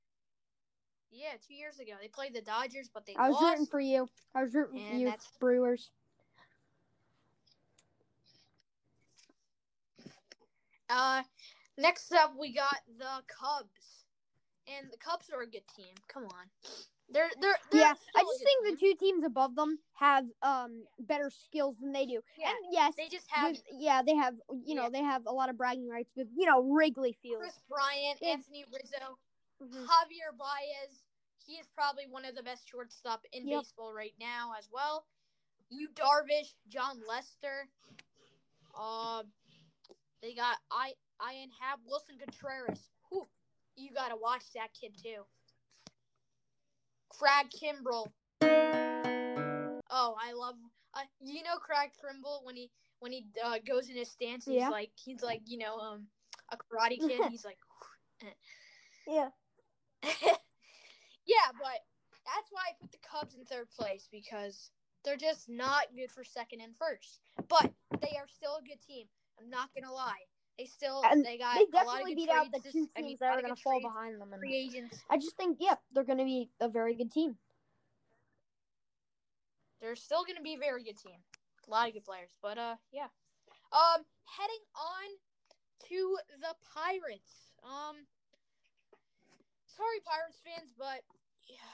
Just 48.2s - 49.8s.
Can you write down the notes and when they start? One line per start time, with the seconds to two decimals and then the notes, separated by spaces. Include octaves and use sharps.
48.41 B3 D#4
48.73 B3
49.04 B3
49.36 D3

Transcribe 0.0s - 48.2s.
Yeah, two years ago they played the Dodgers, but they. I was lost. rooting for you. I was rooting and for you, that's... Brewers. Uh, Next up, we got the Cubs, and the Cubs are a good team. Come on, they're they're, they're yeah. I just think team. the two teams above them have um better skills than they do. Yeah, and yes, they just have with, yeah they have you know yeah. they have a lot of bragging rights with you know Wrigley Field. Kris Bryant, yeah. Anthony Rizzo, mm-hmm. Javier Baez. He is probably one of the best shortstop in yep. baseball right now as well. Yu Darvish, Jon Lester. Uh, they got I I have Willson Contreras. Whew, you gotta watch that kid too. Craig Kimbrel.